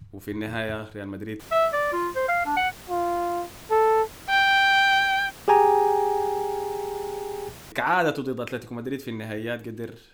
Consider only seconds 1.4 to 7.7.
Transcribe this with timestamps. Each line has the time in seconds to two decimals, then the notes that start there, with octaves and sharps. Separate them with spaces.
1.52 E5
1.73 D5
1.93 F4
2.15 C5
2.28 F5
2.46 D4
2.57 F#5
2.89 F4
3.71 A4
4.30 G5
5.48 G4 G#4 G5 G#5 A#5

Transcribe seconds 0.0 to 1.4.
وفي النهاية ريال مدريد.